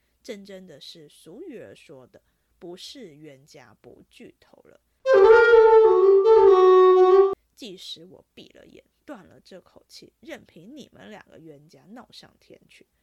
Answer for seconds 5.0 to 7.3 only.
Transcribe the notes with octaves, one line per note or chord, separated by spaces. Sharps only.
C5
G4
A4
A#4
A4
A4
F#4
G4
A4
G4
F#4
F#4
G4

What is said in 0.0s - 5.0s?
真真的是俗语儿说的。”不是冤家不聚头了，